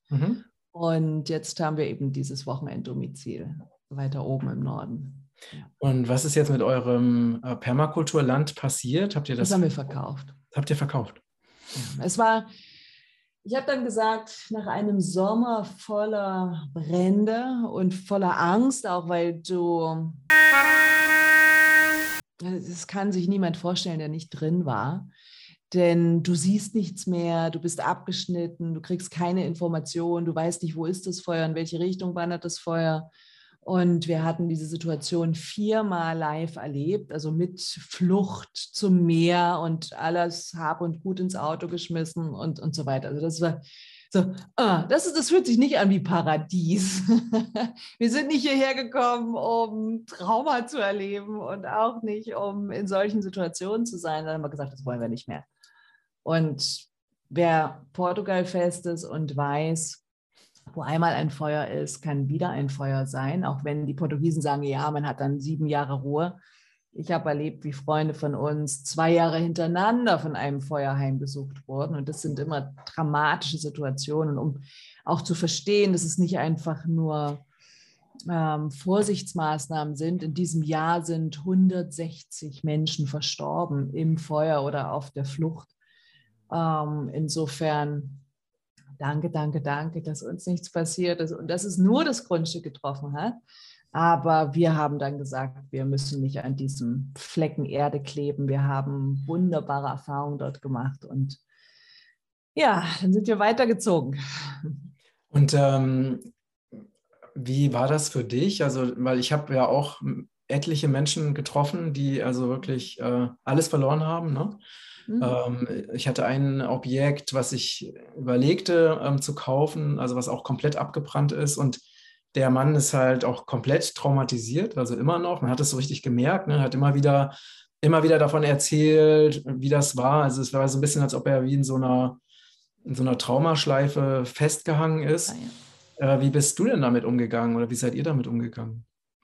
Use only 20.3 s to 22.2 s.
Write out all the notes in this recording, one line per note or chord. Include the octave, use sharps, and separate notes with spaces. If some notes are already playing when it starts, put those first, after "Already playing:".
Already playing: D#4
C#4
D#4
D#4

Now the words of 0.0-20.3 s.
Mhm. Und jetzt haben wir eben dieses Wochenenddomizil weiter oben im Norden. Und was ist jetzt mit eurem äh, Permakulturland passiert? Habt ihr das? Das haben wir verkauft. habt ihr verkauft? Ja, es war, ich habe dann gesagt, nach einem Sommer voller Brände und voller Angst, auch weil du